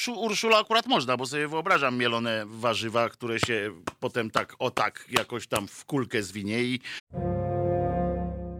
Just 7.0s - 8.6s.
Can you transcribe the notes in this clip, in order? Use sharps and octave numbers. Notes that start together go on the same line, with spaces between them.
G1 C#2 F3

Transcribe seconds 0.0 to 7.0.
Urszula akurat można, bo sobie wyobrażam mielone warzywa, które się potem tak, o tak, jakoś tam w kulkę zwinie i,